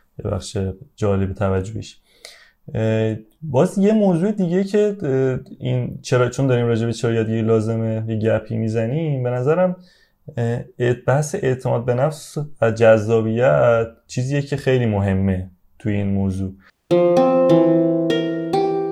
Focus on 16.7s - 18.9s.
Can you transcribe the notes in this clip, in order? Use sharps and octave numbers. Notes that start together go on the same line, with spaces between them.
F3
C4
E3
A#4
G4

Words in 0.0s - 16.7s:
یه بخش جالب توجهیش. باز یه موضوع دیگه که این چرا چون داریم راجع به چرا یادگیری لازمه یه گپی می‌زنیم به نظرم بحث اعتماد به نفس و جذابیت چیزیه که خیلی مهمه توی این موضوع.